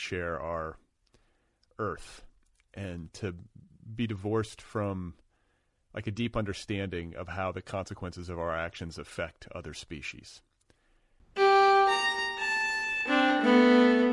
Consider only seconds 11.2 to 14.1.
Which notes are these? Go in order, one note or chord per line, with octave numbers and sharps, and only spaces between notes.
G4
A#5
A5
C4 D4
A3 B3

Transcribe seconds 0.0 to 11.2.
share our earth. And to be divorced from like a deep understanding of how the consequences of our actions affect other species.